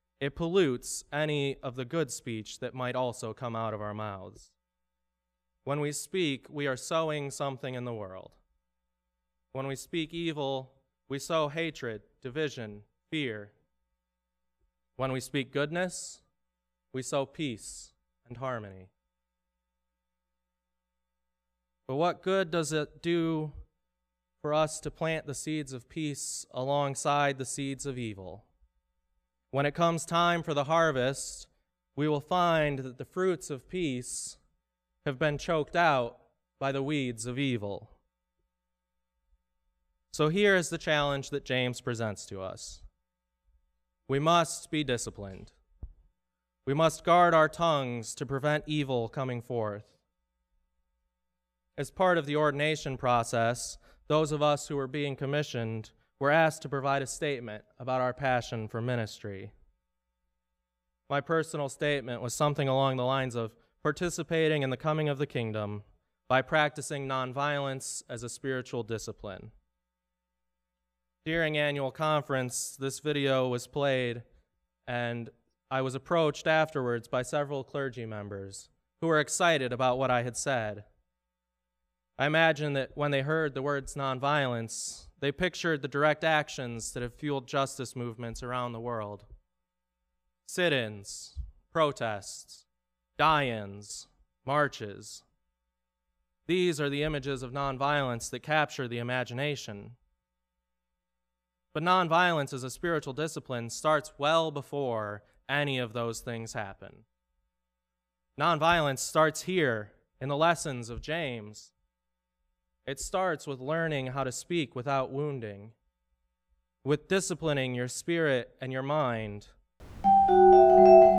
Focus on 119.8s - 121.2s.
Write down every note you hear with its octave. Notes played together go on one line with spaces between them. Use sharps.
G3 G5
F#4 F#5
F#4 E5
F#5
G3
E5
G3 F#5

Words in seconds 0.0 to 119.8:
it pollutes any of the good speech that might also come out of our mouths. When we speak, we are sowing something in the world. When we speak evil, we sow hatred, division, fear. When we speak goodness, we sow peace and harmony. But what good does it do for us to plant the seeds of peace alongside the seeds of evil? When it comes time for the harvest, we will find that the fruits of peace have been choked out by the weeds of evil. So here is the challenge that James presents to us we must be disciplined. We must guard our tongues to prevent evil coming forth. As part of the ordination process, those of us who were being commissioned were asked to provide a statement about our passion for ministry. My personal statement was something along the lines of participating in the coming of the kingdom by practicing nonviolence as a spiritual discipline. During annual conference, this video was played, and I was approached afterwards by several clergy members who were excited about what I had said. I imagine that when they heard the words nonviolence, they pictured the direct actions that have fueled justice movements around the world sit ins, protests, die ins, marches. These are the images of nonviolence that capture the imagination. But nonviolence as a spiritual discipline starts well before any of those things happen. Nonviolence starts here in the lessons of James. It starts with learning how to speak without wounding, with disciplining your spirit and your mind